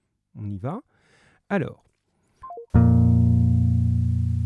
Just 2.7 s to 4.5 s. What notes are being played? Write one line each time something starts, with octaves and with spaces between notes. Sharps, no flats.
F2 A#2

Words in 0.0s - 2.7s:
On y va? Alors,